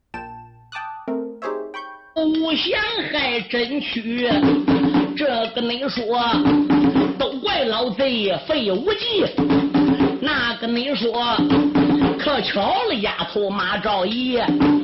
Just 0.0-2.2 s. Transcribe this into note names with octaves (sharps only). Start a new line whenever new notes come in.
A#1 A#2 G5 A5 E7
G5 A5 D6 D#6 F#6
A3 C4 A#4
D#4 G4 G#4 C5 C#5 E5
G5 B5 C#6 G6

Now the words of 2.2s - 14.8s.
无相还真屈，这个你说都怪老贼费无忌，那个你说可巧了丫头马昭仪，